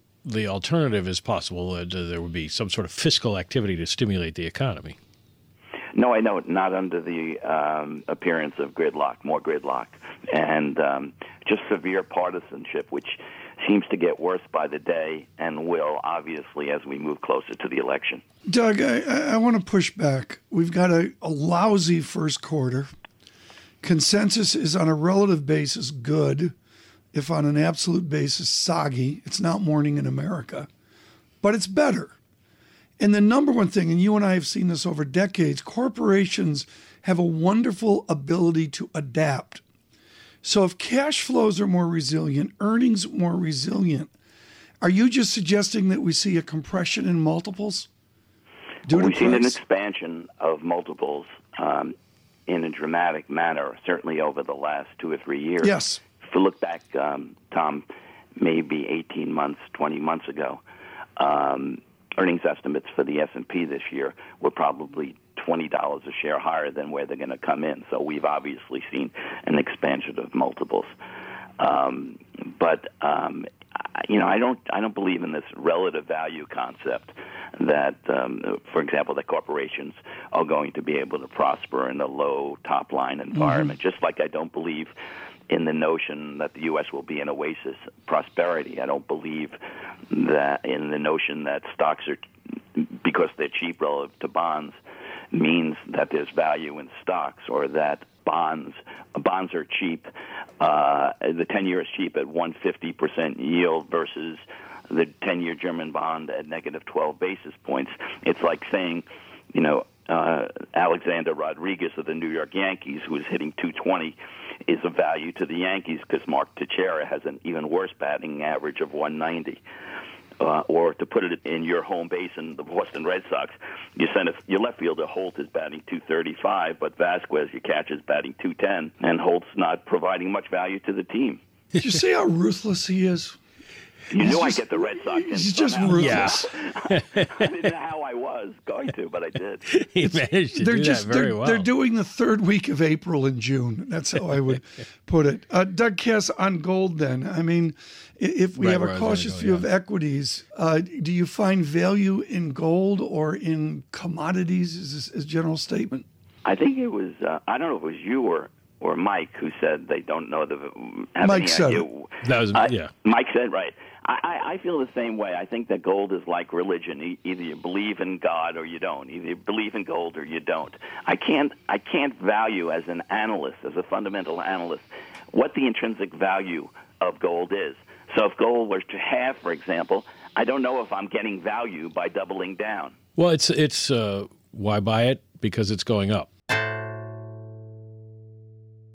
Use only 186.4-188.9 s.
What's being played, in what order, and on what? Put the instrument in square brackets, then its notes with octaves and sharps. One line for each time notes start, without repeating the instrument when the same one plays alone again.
[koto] A2 F#4 C5 A5